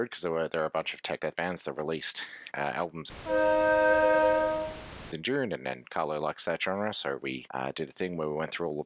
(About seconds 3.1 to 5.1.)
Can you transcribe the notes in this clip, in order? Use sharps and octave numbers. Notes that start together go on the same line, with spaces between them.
D#4 C5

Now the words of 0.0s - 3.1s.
because there were, there are a bunch of tech death bands that released uh, albums